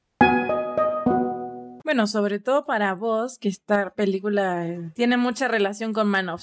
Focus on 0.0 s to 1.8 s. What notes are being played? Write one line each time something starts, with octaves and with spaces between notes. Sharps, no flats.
B3 F#4 G#5
D#5
D#5
B3 F#4 F#5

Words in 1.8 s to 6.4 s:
Bueno, sobre todo para vos, que esta película eh, tiene mucha relación con Man of